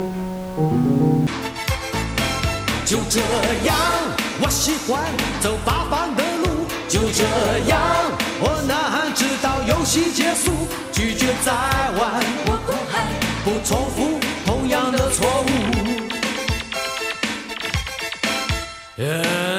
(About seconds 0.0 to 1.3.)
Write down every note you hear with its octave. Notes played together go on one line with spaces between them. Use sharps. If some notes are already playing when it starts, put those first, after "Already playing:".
Already playing: F#3
D#3
B2
C#3
D#3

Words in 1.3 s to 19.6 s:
就这样，我喜欢走八方的路。就这样，我呐喊直到游戏结束，拒绝再玩，我不爱，不重复同样的错误。